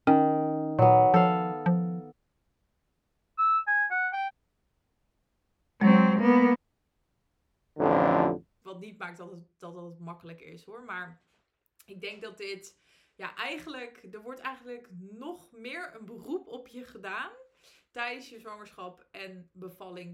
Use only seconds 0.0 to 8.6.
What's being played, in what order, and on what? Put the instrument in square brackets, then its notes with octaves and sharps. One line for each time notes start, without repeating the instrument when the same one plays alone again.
[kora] D#3 [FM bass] C#4
[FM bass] A#2 [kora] F#3 B3
[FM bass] F3 [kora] A4 F5
[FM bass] F3
[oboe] E6
G#5
F#5
G5
[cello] F#3 C4 [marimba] G#3
[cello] A#3 B3
[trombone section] A1 F2 D3 F3